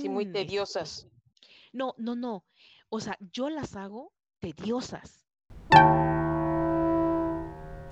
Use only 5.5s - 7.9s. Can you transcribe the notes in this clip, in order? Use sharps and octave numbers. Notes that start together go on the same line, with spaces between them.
D#2 E4 G5 A5